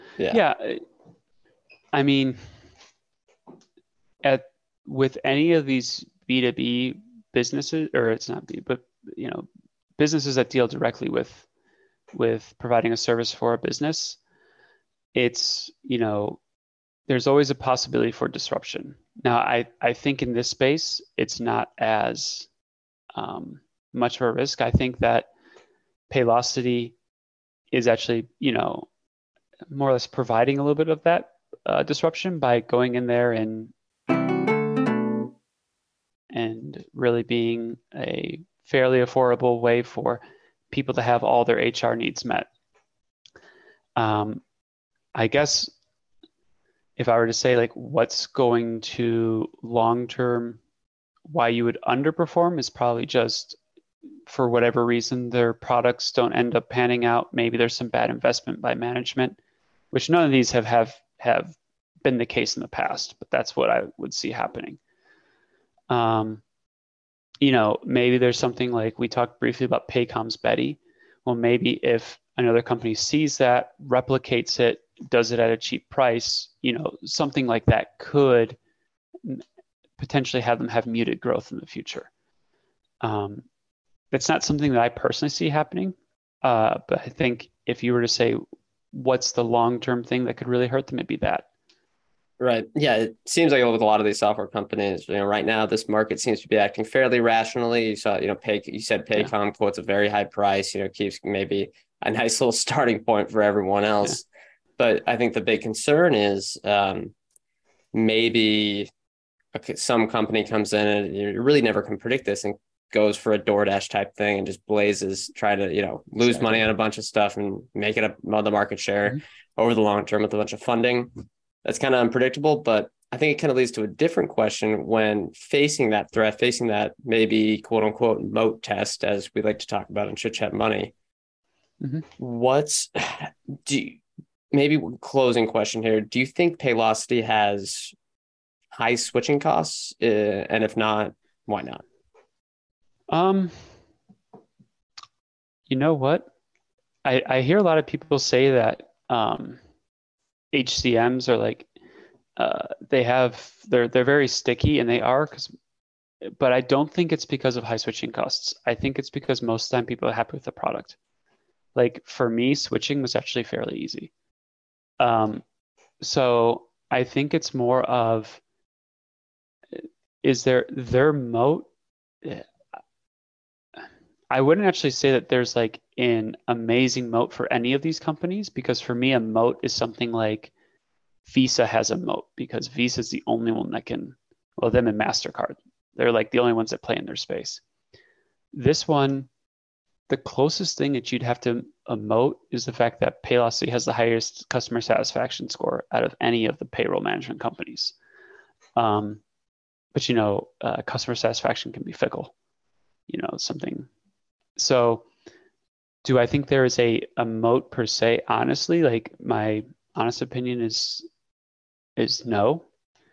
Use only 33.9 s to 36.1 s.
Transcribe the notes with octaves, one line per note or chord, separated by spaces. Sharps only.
C3 E3 G3 E4
F#4
D3 A3 A4
C4
B2 A3 D4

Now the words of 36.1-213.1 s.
and really being a fairly affordable way for people to have all their HR needs met. Um, I guess if I were to say like what's going to long term, why you would underperform is probably just for whatever reason their products don't end up panning out. Maybe there's some bad investment by management, which none of these have have have been the case in the past, but that's what I would see happening um, you know, maybe there's something like we talked briefly about Paycom's Beti. Well, maybe if another company sees that, replicates it, does it at a cheap price, you know, something like that could potentially have them have muted growth in the future. Um, that's not something that I personally see happening, uh, but I think if you were to say what's the long term thing that could really hurt them, it'd be that. Right. Yeah. It seems like with a lot of these software companies, you know, right now this market seems to be acting fairly rationally. You saw, you know, pay you said Paycom yeah. quotes a very high price, you know, keeps maybe a nice little starting point for everyone else. Yeah. But I think the big concern is um, maybe some company comes in and you really never can predict this and goes for a DoorDash type thing and just blazes, try to, you know, lose money on a bunch of stuff and make it up the market share mm-hmm. over the long term with a bunch of funding that's kind of unpredictable, but I think it kind of leads to a different question when facing that threat, facing that maybe quote unquote moat test, as we like to talk about in chit chat money. Mm-hmm. What's do you, maybe closing question here? Do you think Paylocity has high switching costs? Uh, and if not, why not? Um, you know what? I, I hear a lot of people say that um, HCMs are like uh, they have they're they're very sticky and they are because but I don't think it's because of high switching costs. I think it's because most of the time people are happy with the product. Like for me, switching was actually fairly easy. Um, so I think it's more of is there their moat. I wouldn't actually say that there's like an amazing moat for any of these companies because for me, a moat is something like Visa has a moat because Visa is the only one that can, well, them and MasterCard. They're like the only ones that play in their space. This one, the closest thing that you'd have to emote is the fact that Paylocity has the highest customer satisfaction score out of any of the payroll management companies. Um, but you know, uh, customer satisfaction can be fickle. You know, something. So, do I think there is a, moat per se? Honestly, like my honest opinion is is no.